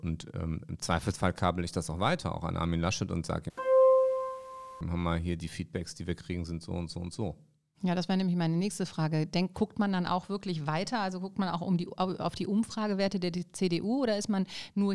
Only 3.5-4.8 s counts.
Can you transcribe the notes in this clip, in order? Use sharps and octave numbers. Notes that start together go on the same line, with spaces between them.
C5